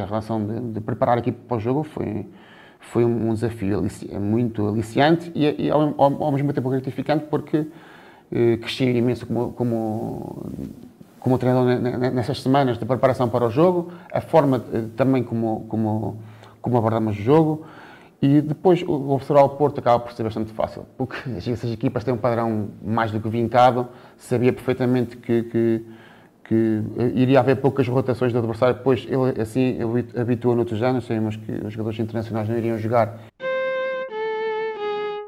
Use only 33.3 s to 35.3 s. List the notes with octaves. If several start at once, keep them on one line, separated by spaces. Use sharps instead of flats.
C5
A4
G#4